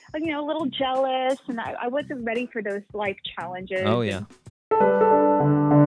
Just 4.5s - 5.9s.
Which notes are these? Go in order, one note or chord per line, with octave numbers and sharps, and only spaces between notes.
A4
G3 B4
A4
D4
D3
D3